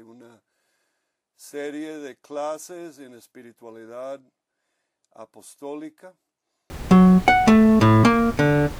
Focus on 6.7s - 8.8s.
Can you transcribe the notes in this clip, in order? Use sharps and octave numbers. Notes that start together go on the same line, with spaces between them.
F#3
F#5
A3
A2
A#3
D3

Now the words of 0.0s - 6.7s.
una serie de clases en espiritualidad apostólica.